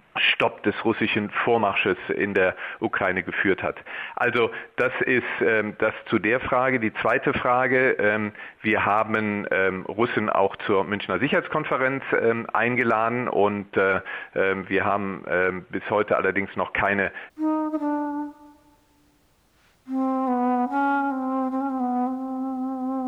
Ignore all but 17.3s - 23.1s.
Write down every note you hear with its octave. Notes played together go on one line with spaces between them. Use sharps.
D#4
D#4
D4
C4
B3
C#4
C4
C4
C#4
C4
B3
C4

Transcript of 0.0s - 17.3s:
Stopp des russischen Vormarsches in der Ukraine geführt hat. Also das ist ähm, das zu der Frage. Die zweite Frage, ähm, wir haben ähm, Russen auch zur Münchner Sicherheitskonferenz ähm, eingeladen und äh, äh, wir haben äh, bis heute allerdings noch keine